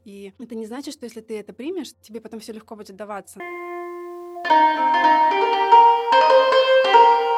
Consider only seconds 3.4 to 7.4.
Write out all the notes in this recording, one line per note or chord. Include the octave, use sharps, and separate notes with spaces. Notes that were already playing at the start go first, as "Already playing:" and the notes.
Already playing: F4
F4
D#4
C4
F4
D#4
G4
A#4
G4
A#4
C5
D#5
C5
C5
G4
A#4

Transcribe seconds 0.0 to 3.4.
И это не значит, что если ты это примешь, тебе потом все легко будет даваться,